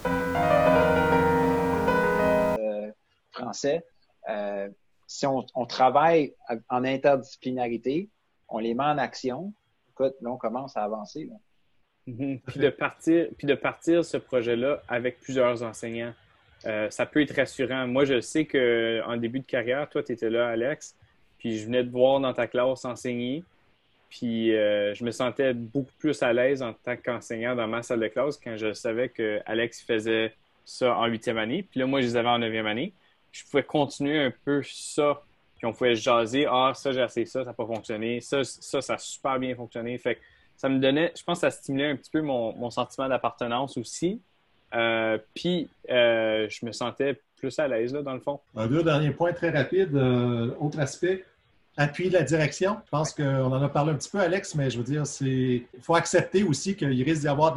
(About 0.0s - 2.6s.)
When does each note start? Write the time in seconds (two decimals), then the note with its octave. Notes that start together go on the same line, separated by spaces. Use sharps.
0.05 F2 B4
0.20 F2
0.35 D#3 F5
0.43 D#5
0.50 F2 D5
0.57 D#5
0.65 F2 B4
0.75 A#4
0.81 F2 B4
0.96 D#3 A#4
1.11 F2 A#4
1.26 F2
1.43 F2
1.57 F2
1.73 G#3
1.88 F2 B4
2.03 G#3
2.18 F2 D#5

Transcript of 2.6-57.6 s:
euh, français. Euh, si on, travaille en interdisciplinarité, on les met en action, écoute, là, on commence à avancer. Mm-hmm. Puis de partir, puis de partir ce projet-là avec plusieurs enseignants, euh, ça peut être rassurant. Moi, je sais qu'en début de carrière, toi, tu étais là, Alex, puis je venais te voir dans ta classe enseigner. Puis je me sentais beaucoup plus à l'aise en tant qu'enseignant dans ma salle de classe quand je savais que Alex faisait ça en huitième année. Puis là, moi, je les avais en neuvième année. Je pouvais continuer un peu ça. Puis on pouvait jaser. Ah, ça, j'ai essayé ça, ça n'a pas fonctionné. Ça, ça, ça a super bien fonctionné. Fait que ça me donnait, je pense que ça stimulait un petit peu mon, sentiment d'appartenance aussi. Euh, puis euh, je me sentais plus à l'aise, là, dans le fond. Un deux derniers points très rapides. Euh, autre aspect, appuyer la direction. Je pense qu'on en a parlé un petit peu, Alex, mais je veux dire, c'est il faut accepter aussi qu'il risque d'y avoir de